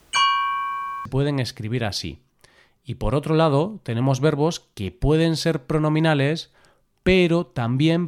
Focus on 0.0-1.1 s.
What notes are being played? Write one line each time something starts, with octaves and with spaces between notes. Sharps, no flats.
B5 C#6 G6 D7 F#7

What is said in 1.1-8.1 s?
pueden escribir así. Y por otro lado, tenemos verbos que pueden ser pronominales, pero también